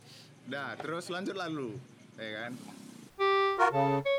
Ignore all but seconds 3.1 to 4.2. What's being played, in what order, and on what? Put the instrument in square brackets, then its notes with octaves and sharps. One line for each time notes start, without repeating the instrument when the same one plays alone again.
[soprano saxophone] G4
[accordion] F4 F#4 A#4
[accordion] C#3 [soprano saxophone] A4
[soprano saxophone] C#5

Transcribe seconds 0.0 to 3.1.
Dah, terus lanjut lalu, ya kan?